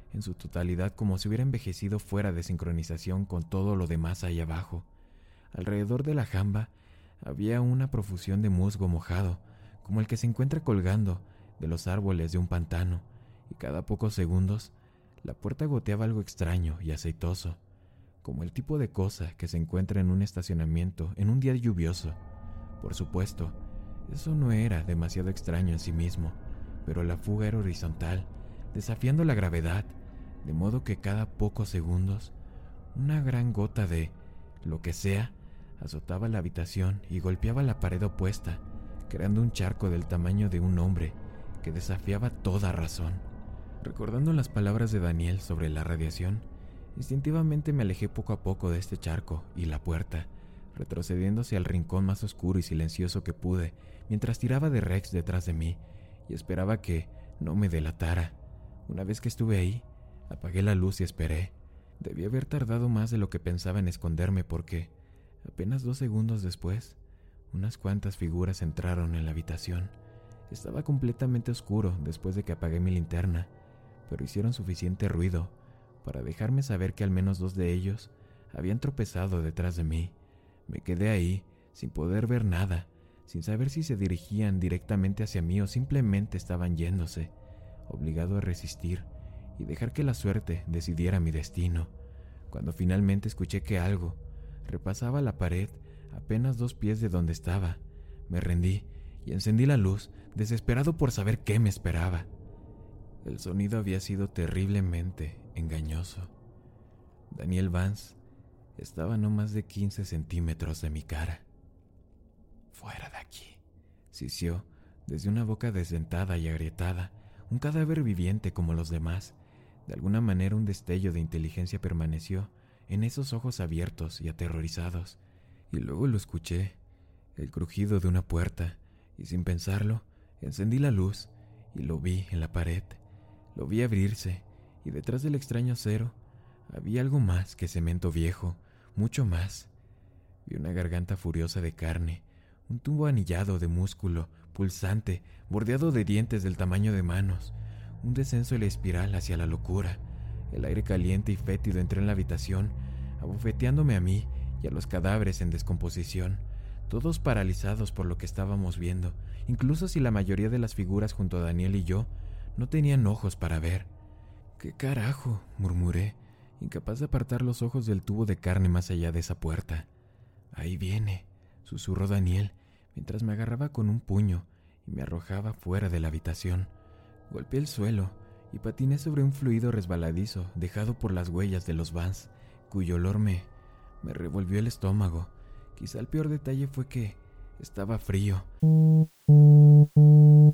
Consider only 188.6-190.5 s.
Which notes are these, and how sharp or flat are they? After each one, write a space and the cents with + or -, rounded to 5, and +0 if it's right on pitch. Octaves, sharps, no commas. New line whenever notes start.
D#3 +25
D3 +10
D3 +30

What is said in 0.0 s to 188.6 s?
en su totalidad como si hubiera envejecido fuera de sincronización con todo lo demás ahí abajo. Alrededor de la jamba había una profusión de musgo mojado, como el que se encuentra colgando de los árboles de un pantano, y cada pocos segundos la puerta goteaba algo extraño y aceitoso, como el tipo de cosa que se encuentra en un estacionamiento en un día lluvioso. Por supuesto, eso no era demasiado extraño en sí mismo, pero la fuga era horizontal, desafiando la gravedad, de modo que cada pocos segundos una gran gota de lo que sea azotaba la habitación y golpeaba la pared opuesta, creando un charco del tamaño de un hombre que desafiaba toda razón. Recordando las palabras de Daniel sobre la radiación, instintivamente me alejé poco a poco de este charco y la puerta, retrocediéndose al rincón más oscuro y silencioso que pude, mientras tiraba de Rex detrás de mí y esperaba que no me delatara. Una vez que estuve ahí, apagué la luz y esperé. Debí haber tardado más de lo que pensaba en esconderme porque, apenas dos segundos después, unas cuantas figuras entraron en la habitación. Estaba completamente oscuro después de que apagué mi linterna, pero hicieron suficiente ruido para dejarme saber que al menos dos de ellos habían tropezado detrás de mí me quedé ahí, sin poder ver nada, sin saber si se dirigían directamente hacia mí o simplemente estaban yéndose, obligado a resistir y dejar que la suerte decidiera mi destino. Cuando finalmente escuché que algo repasaba la pared apenas dos pies de donde estaba, me rendí y encendí la luz, desesperado por saber qué me esperaba. El sonido había sido terriblemente engañoso. Daniel Vance estaba no más de 15 centímetros de mi cara. Fuera de aquí, sisió desde una boca desdentada y agrietada, un cadáver viviente como los demás. De alguna manera un destello de inteligencia permaneció en esos ojos abiertos y aterrorizados, y luego lo escuché, el crujido de una puerta, y sin pensarlo, encendí la luz y lo vi en la pared. Lo vi abrirse, y detrás del extraño acero había algo más que cemento viejo, mucho más. Vi una garganta furiosa de carne, un tubo anillado de músculo, pulsante, bordeado de dientes del tamaño de manos, un descenso en la espiral hacia la locura. El aire caliente y fétido entró en la habitación, abofeteándome a mí y a los cadáveres en descomposición, todos paralizados por lo que estábamos viendo, incluso si la mayoría de las figuras junto a Daniel y yo no tenían ojos para ver. ¿Qué carajo? murmuré, incapaz de apartar los ojos del tubo de carne más allá de esa puerta. Ahí viene, susurró Daniel, mientras me agarraba con un puño y me arrojaba fuera de la habitación. Golpeé el suelo y patiné sobre un fluido resbaladizo dejado por las huellas de los vans, cuyo olor me, me revolvió el estómago. Quizá el peor detalle fue que estaba frío,